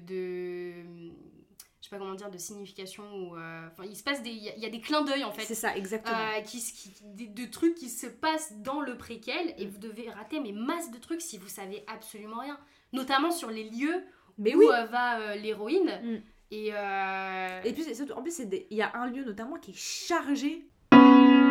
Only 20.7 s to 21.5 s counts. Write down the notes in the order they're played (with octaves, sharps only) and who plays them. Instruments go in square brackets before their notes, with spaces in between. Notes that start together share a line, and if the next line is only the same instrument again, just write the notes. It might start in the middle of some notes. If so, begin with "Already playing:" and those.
[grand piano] B3 C#4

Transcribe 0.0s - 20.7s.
de sais pas comment dire, de signification ou. euh, Enfin, il se passe des. Il y, a- il y a des clins d'œil en fait. c'est ça exactement euh, qui, qui- des- de trucs qui se passent dans le préquel et vous devez rater mais masse de trucs si vous savez absolument rien. Notamment sur les lieux mais où oui euh, va euh, l'héroïne. Mm. Et, euh, et puis en plus il y a un lieu notamment qui est chargé